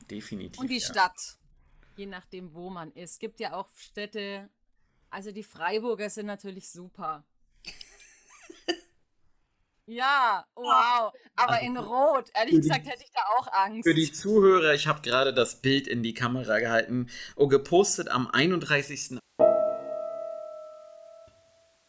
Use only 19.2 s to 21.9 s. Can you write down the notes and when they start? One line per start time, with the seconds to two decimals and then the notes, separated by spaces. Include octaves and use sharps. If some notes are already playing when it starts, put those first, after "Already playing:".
19.39 D#5 E5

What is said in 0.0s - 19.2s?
Definitiv. Und die ja. Stadt, je nachdem, wo man ist. Es gibt ja auch Städte, also die Freiburger sind natürlich super. Ja, wow. Aber in Rot, ehrlich gesagt, hätte ich da auch Angst. Für die Zuhörer, ich habe gerade das Bild in die Kamera gehalten, oh, gepostet am 31.